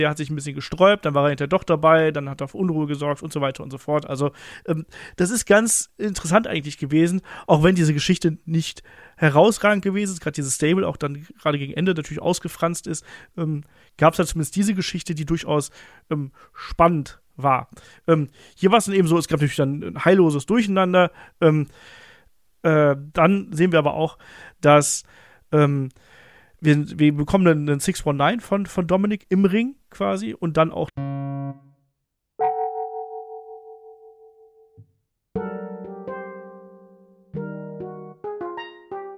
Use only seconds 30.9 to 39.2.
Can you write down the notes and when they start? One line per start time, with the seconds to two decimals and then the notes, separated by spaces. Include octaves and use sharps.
30.97 C#3
32.39 A4 F#5 G5 A#5
35.35 F#3 G3 A4 A#4 F#5
35.85 G4
36.08 G4 C5
37.34 D#3 G3 A#4
37.80 F#4
38.24 G#4
38.41 F4
38.57 A#5
38.92 G4